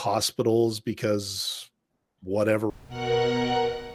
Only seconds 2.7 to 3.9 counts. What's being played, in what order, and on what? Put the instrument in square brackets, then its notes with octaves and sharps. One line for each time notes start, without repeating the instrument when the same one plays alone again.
[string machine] B2 A#4 F#5 F#6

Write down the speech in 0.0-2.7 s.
hospitals because whatever